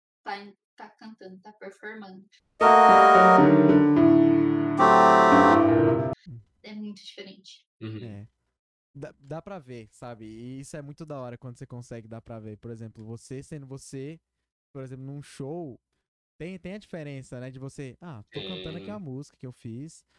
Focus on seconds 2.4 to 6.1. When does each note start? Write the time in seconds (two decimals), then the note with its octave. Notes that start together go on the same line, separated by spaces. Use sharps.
2.60 A3 A#3 F#4 A#4 D#5
2.89 G3
3.15 F#3
3.38 D3
3.42 D#3
3.69 D3
3.96 A2
4.78 F#3 A3 C4 G4
5.32 G2
5.51 A2
5.68 A#2
5.78 D3
5.87 C3